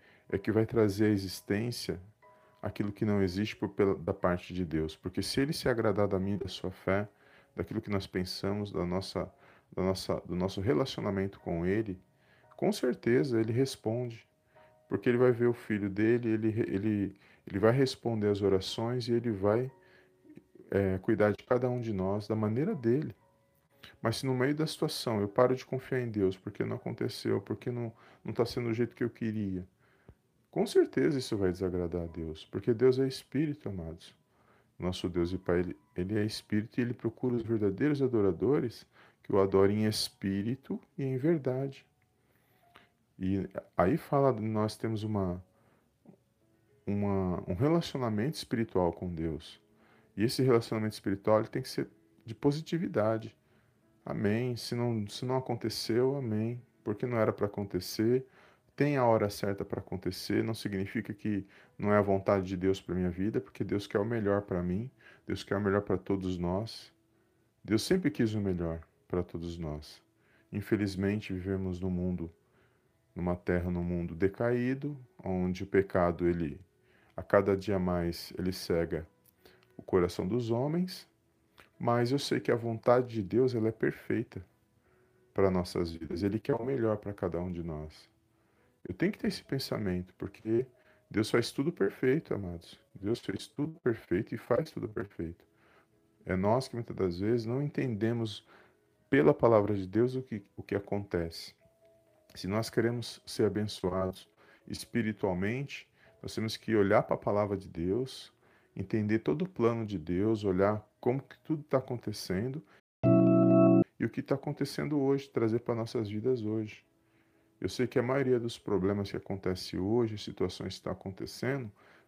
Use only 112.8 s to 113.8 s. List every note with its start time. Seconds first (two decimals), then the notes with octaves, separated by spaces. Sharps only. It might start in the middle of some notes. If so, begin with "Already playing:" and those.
113.03 B2 F#3 C#4 E4 E5
113.27 E5
113.51 E5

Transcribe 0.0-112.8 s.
é que vai trazer a existência aquilo que não existe por, pela, da parte de Deus. Porque se ele se agradar da minha, da sua fé, daquilo que nós pensamos, da nossa, da nossa, do nosso relacionamento com ele, com certeza ele responde. Porque ele vai ver o filho dele, ele, ele, ele vai responder as orações e ele vai é, cuidar de cada um de nós da maneira dele. Mas se no meio da situação eu paro de confiar em Deus porque não aconteceu, porque não está sendo do jeito que eu queria, com certeza isso vai desagradar a Deus, porque Deus é espírito, amados. Nosso Deus e Pai, ele, ele é espírito e ele procura os verdadeiros adoradores que o adorem em espírito e em verdade. E aí fala, nós temos uma, uma, um relacionamento espiritual com Deus. E esse relacionamento espiritual ele tem que ser de positividade. Amém. Se não, se não aconteceu, amém. Porque não era para acontecer, tem a hora certa para acontecer, não significa que não é a vontade de Deus para minha vida, porque Deus quer o melhor para mim, Deus quer o melhor para todos nós. Deus sempre quis o melhor para todos nós. Infelizmente, vivemos num mundo, numa terra, num mundo decaído, onde o pecado ele a cada dia mais ele cega o coração dos homens, mas eu sei que a vontade de Deus ela é perfeita para nossas vidas. Ele quer o melhor para cada um de nós. Eu tenho que ter esse pensamento, porque Deus faz tudo perfeito, amados. Deus fez tudo perfeito e faz tudo perfeito. É nós que muitas das vezes não entendemos pela palavra de Deus o que, o que acontece. Se nós queremos ser abençoados espiritualmente, nós temos que olhar para a palavra de Deus, entender todo o plano de Deus, olhar como que tudo está acontecendo